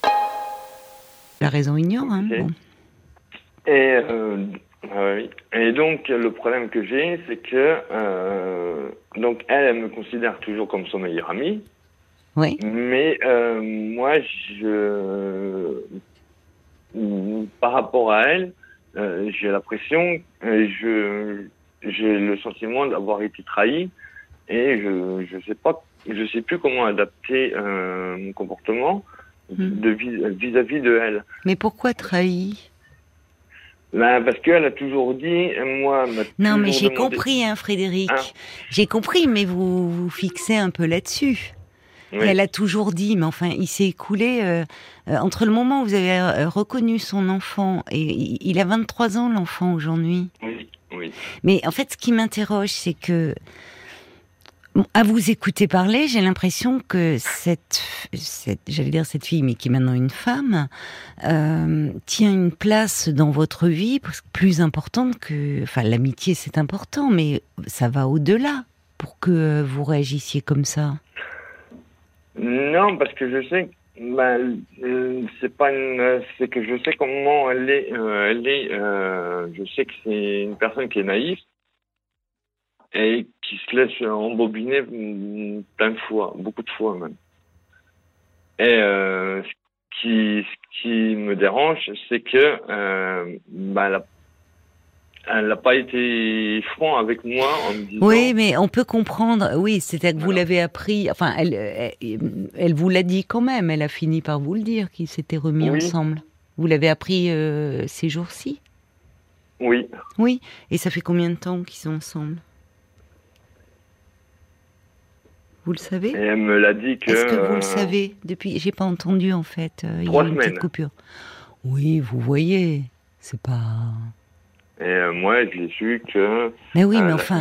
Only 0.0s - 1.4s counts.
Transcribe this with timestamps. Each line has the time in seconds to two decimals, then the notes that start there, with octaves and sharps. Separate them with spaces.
0.04 C5 D#5 G#5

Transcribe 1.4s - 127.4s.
la raison ignore. hein, bon. Et, ah oui. et donc, le problème que j'ai, c'est que euh, donc elle, elle me considère toujours comme son meilleur ami. Oui. Mais euh, moi, je, par rapport à elle, euh, j'ai l'impression, euh, je, j'ai le sentiment d'avoir été trahi et je, je sais pas, je sais plus comment adapter euh, mon comportement Hmm. de vis- vis-à-vis de elle. Mais pourquoi trahi? Ben, parce qu'elle a toujours dit, moi, Non, mais j'ai demandé- compris, hein, Frédéric. Hein? J'ai compris, mais vous vous fixez un peu là-dessus. Oui. Elle a toujours dit, mais enfin, il s'est écoulé euh, euh, entre le moment où vous avez euh, reconnu son enfant et il a 23 ans l'enfant aujourd'hui. Oui, oui. Mais en fait, ce qui m'interroge, c'est que à vous écouter parler, j'ai l'impression que cette, cette j'allais dire cette fille, mais qui est maintenant une femme, euh, tient une place dans votre vie plus importante que, enfin, l'amitié c'est important, mais ça va au-delà pour que vous réagissiez comme ça. Non, parce que je sais, ben, euh, c'est pas une, c'est que je sais comment elle est, euh, elle est, euh, je sais que c'est une personne qui est naïve et qui se laisse embobiner mm, plein de fois, beaucoup de fois même. Et euh, ce qui, ce qui me dérange, c'est que euh, ben, elle a elle n'a pas été franc avec moi en me disant. Oui, mais on peut comprendre. Oui, c'est-à-dire que vous l'avez appris. Enfin, elle, elle, elle vous l'a dit quand même. Elle a fini par vous le dire qu'ils s'étaient remis Oui. ensemble. Vous l'avez appris euh, ces jours-ci? Oui. Oui. Et ça fait combien de temps qu'ils sont ensemble? Vous le savez? Et elle me l'a dit que. Est-ce que vous euh, le savez? Depuis J'ai pas entendu en fait. euh, il y a Trois une petite semaines. coupure. Oui, vous voyez. C'est pas. Et euh, moi, je l'ai su que Mais oui, euh, mais la enfin.